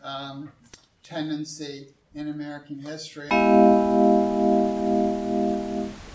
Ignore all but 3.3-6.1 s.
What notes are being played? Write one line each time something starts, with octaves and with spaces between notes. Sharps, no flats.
G#3 B3 E4 G4 D#5 F5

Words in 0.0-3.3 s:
um, tendency in American history,